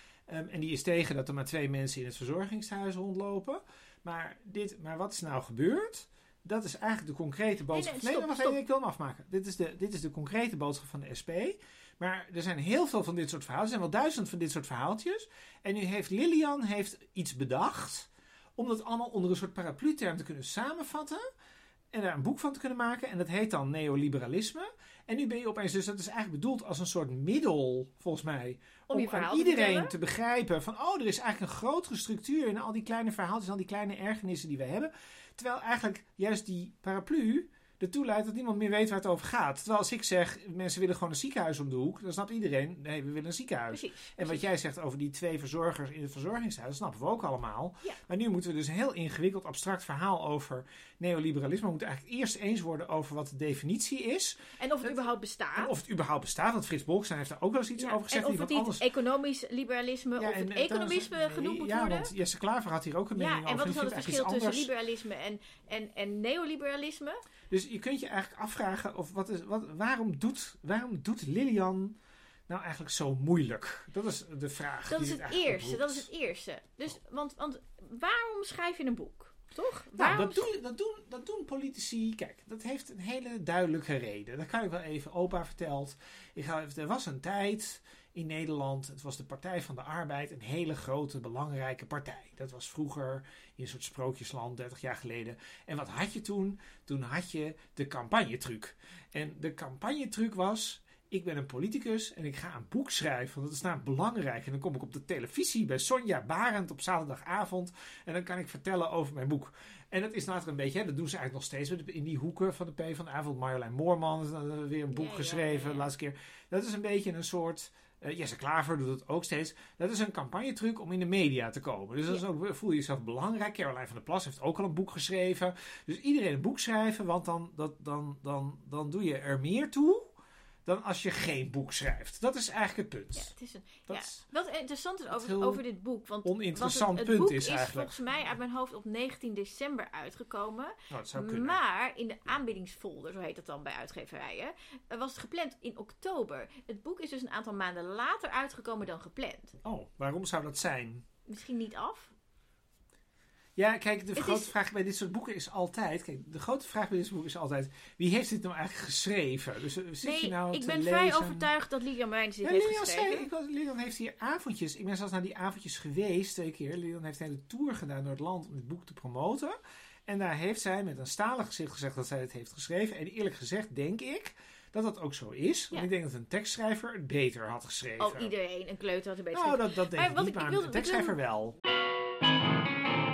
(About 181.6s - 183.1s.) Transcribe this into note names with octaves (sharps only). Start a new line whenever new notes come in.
F#4 B4 F5
D#3 C4 G#5 B5
A2 C3 D#3 F3 G#3
C#4
D#2 A#2 D3 C4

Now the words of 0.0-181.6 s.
Ehm, en die is tegen dat er maar twee mensen in het verzorgingshuis rondlopen. Maar, dit, maar wat is nou gebeurd? Dat is eigenlijk de concrete boodschap. nee, Nee, stop, even, ik wil hem afmaken. Dit is, de, dit is de concrete boodschap van de SP. Maar er zijn heel veel van dit soort verhalen. Er zijn wel duizend van dit soort verhaaltjes. En nu heeft Lilian heeft iets bedacht. Om dat allemaal onder een soort paraplu-term te kunnen samenvatten. En daar een boek van te kunnen maken. En dat heet dan neoliberalisme. En nu ben je opeens, dus dat is eigenlijk bedoeld als een soort middel, volgens mij. Om Om, aan iedereen te begrijpen van, oh, er is eigenlijk een grotere structuur in al die kleine verhaaltjes, al die kleine ergernissen die we hebben. Terwijl eigenlijk juist die paraplu ertoe leidt dat niemand meer weet waar het over gaat. Terwijl als ik zeg, mensen willen gewoon een ziekenhuis om de hoek, dan snapt iedereen, nee, we willen een ziekenhuis. Precies. En wat jij zegt over die twee verzorgers in het verzorgingshuis, dat snappen we ook allemaal. Ja. Maar nu moeten we dus een heel ingewikkeld, abstract verhaal over neoliberalisme. We moeten eigenlijk eerst eens worden over wat de definitie is. En of het Het- überhaupt bestaat. En of het überhaupt bestaat. Want Frits Bolkestein heeft daar ook wel eens iets Ja, over gezegd. en of het niet anders... economisch liberalisme Ja, of het eh, economisme genoemd moet ja, worden. want Jesse Klaver had hier ook een mening Ja, over. en wat is dan het verschil tussen liberalisme en, en, en neoliberalisme? Dus je kunt je eigenlijk afvragen, of wat is, wat, waarom, doet, waarom doet Lilian nou eigenlijk zo moeilijk? Dat is de vraag. Dat die is het eerste. oproept. Dat is het eerste. Dus, want, want waarom schrijf je een boek? Toch? Nou, Waarom dat doen, dat, doen, dat doen politici. Kijk, dat heeft een hele duidelijke reden. Dat kan ik wel even opa verteld. Ik ga, even- er was een tijd in Nederland. Het was de Partij van de Arbeid. Een hele grote, belangrijke partij. Dat was vroeger in een soort sprookjesland, 30 jaar geleden. En wat had je toen? Toen had je de campagnetruc. En de campagnetruc was. Ik ben een politicus en ik ga een boek schrijven. Want dat is namelijk belangrijk. En dan kom ik op de televisie bij Sonja Barend op zaterdagavond. En dan kan ik vertellen over mijn boek. En dat is later een beetje, hè, dat doen ze eigenlijk nog steeds in die hoeken van de P van de avond. Marjolein Moorman heeft dan weer een boek Ja, geschreven ja, ja. de laatste keer. Dat is een beetje een soort. eh, Jesse Klaver doet het ook steeds. Dat is een campagnetruc om in de media te komen. Dus dat is ook, voel je jezelf belangrijk. Caroline van der Plas heeft ook al een boek geschreven. Dus iedereen een boek schrijven, want dan, dat, dan, dan, dan doe je er meer toe dan als je geen boek schrijft. Dat is eigenlijk het punt. Ja, het is een, Dat ja. is Wat interessant is over, over dit boek. Want, oninteressant het, het punt boek is is eigenlijk. volgens mij uit mijn hoofd op 19 december uitgekomen. Oh, dat zou kunnen. Maar in de aanbiedingsfolder, zo heet dat dan bij uitgeverijen, eh, was het gepland in oktober. Het boek is dus een aantal maanden later uitgekomen dan gepland. Oh, waarom zou dat zijn? Misschien niet af. Ja, kijk, de Het grote is- vraag bij dit soort boeken is altijd... Kijk, de grote vraag bij dit soort boek is altijd... Wie heeft dit nou eigenlijk geschreven? Dus eh, zit Nee, je nou ik te ben lezen? vrij overtuigd dat Lilian Wijns dit Ja, heeft Lilian, geschreven. zei, ik, Lilian heeft hier avondjes... Ik ben zelfs naar die avondjes geweest, twee keer. Lilian heeft een hele tour gedaan door het land om dit boek te promoten. En daar heeft zij met een stalen gezicht gezegd dat zij het heeft geschreven. En eerlijk gezegd denk ik dat dat ook zo is. Want Ja. ik denk dat een tekstschrijver het beter had geschreven. Oh, iedereen, een kleuter had een beetje Nou, dat, dat denk Maar ik wat niet, ik- wilde- een ik wilde- tekstschrijver wel.